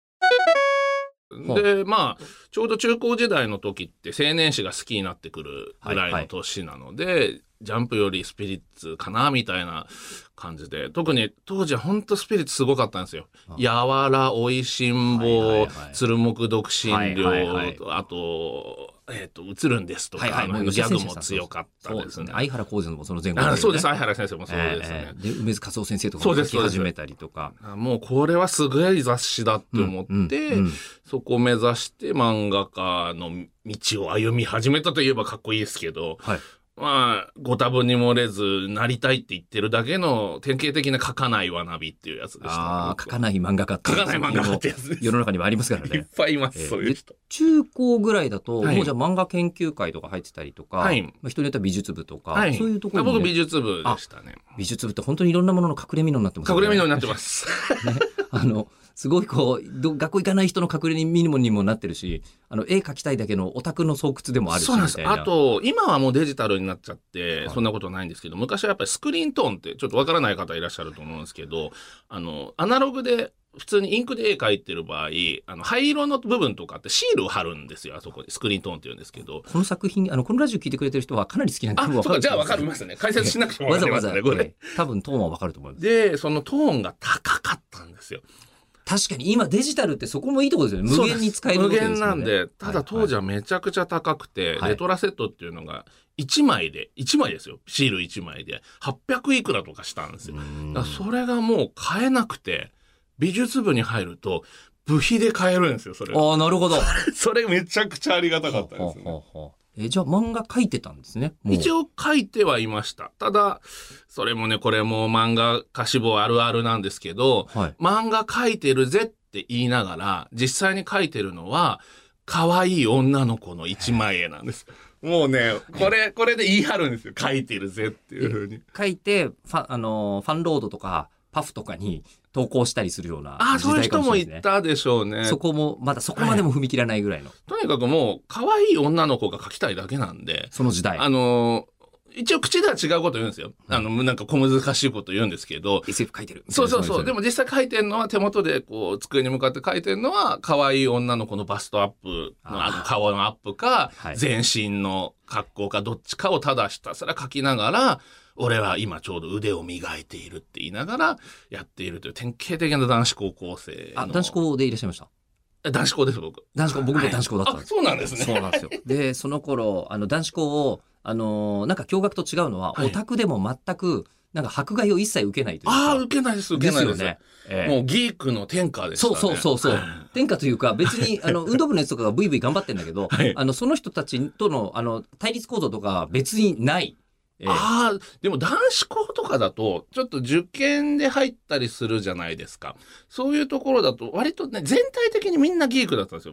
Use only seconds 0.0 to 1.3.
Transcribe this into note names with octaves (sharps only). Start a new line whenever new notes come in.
F#5
B4
F#5
E5
C#5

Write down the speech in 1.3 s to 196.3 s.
はあで、まあ、ちょうど中高時代の時って青年誌が好きになってくるぐらいの年なので、ジャンプよりスピリッツかな、みたいな感じで。特に当時は本当スピリッツすごかったんですよ。やわら、おいしんはいはいぼは、い鶴木独身はいはいはい寮、あと、えっと、映るんですとか、はいはい、ギャグも強かったですね。相原浩二のもその前後ねあそうです、相原先生もそうですねえ。えで、梅津和夫先生とかそうですも書き始めたりとか。あもうこれはすごい雑誌だって思って、うんうんそこを目指して漫画家の道を歩み始めたといえばかっこいいですけど、はい。まあ、ご多分に漏れず、なりたいって言ってるだけの典型的な書かないわなびっていうやつでした、ああ、書かない漫画家って書かない漫画家ってやつです世の中にもありますからいっね。ぱいいます、えーそういう人。中高ぐらいだと、はいもうじゃあ漫画研究会とか入ってたりとか、はいまあ、人によっては美術部とか、はい。そういうところにね、僕美術部でしたね。美術部って本当にいろんなものの隠れ蓑になってますよね。隠れ蓑になってます。あの、すごいこう、ど学校行かない人の隠れ蓑にもなってるし、あの、絵描きたいだけのオタクの巣窟でもあるし、そうなんです。あと、今はもうデジタルになっちゃって、はいそんなことないんですけど、昔はやっぱりスクリーントーンってちょっとわからない方いらっしゃると思うんですけど、あの、アナログで、普通にインクで絵描いてる場合、あの、灰色の部分とかってシールを貼るんですよ、あそこに。スクリーントーンって言うんですけど。この作品、あの、このラジオ聞いてくれてる人はかなり好きなんで、あ、そうか、じゃあわるかりますね。解説しなくてもわざわざ、わかりますね、これ。ええ多分トーンはわかると思います。で、そのトーンが高かったんですよ。確かに今デジタルってそこもいいところですよね。無限に使える無わけですよね限なんで、ただ当時ははめちゃくちゃ高くて、はいレトラセットっていうのが 1枚で、1枚ですよ。シール1枚で、800いくらとかしたんですよ。だからそれがもう買えなくて、美術部に入ると、部費で買えるんですよ、それいああ、なるほど。それめちゃくちゃありがたかったですね。ほうほうえじゃあ漫画描いてたんですね。一応書いてはいました。ただ、それもね、これも漫画家志望あるあるなんですけど、はい。漫画書いてるぜって言いながら、実際に書いてるのは、可愛い女の子の一枚絵なんです。もうね、これ、これで言い張るんですよ。書いてるぜっていう風に。書いて、ファン、あのー、ファンロードとか、パフとかに投稿したりするようなああ、時そういう人も代かもしれないたでしょうね。そこも、まだそこまでも踏み切らないぐらいの、とにかくもう、可愛い女の子が書きたいだけなんで、その時代。あのー一応口では違うこと言うんですよ。あの、なんか小難しいこと言うんですけど、SF 書いてる。そうそうそう。でも、も実際書いてるのは手元でこう机に向かって書いてるのは可愛い女の子のバストアップのあの顔のアップかはい全身の格好かどっちかをただひたすら書きながら俺は今ちょうど腕を磨いているって言いながらやっているという典型的な男子高校生の。あ、男子校でいらっしゃいました。え男子校です僕。男子校、僕も男子校だったんあ、です。そうなんですね。そうなんですよ。で、 その頃、あの、男子校を、あのーなんか驚愕と違うのは、はいオタクでも全く、なんか迫害を一切受けないというか。ああ、受けないです、受けないです。ですよね。ええもうギークの天下でしたそね。うそうそうそう。天下というか、別に、あの、 運動部のやつとかがブイブイ頑張ってんだけど、はいあの、その人たちとの、あの、対立構造とかは別にない。ええああ、でも男子校とかだと、ちょっと受験で入ったりするじゃないですか。そういうところだと、割とね、全体的にみんなギークだったんですよ。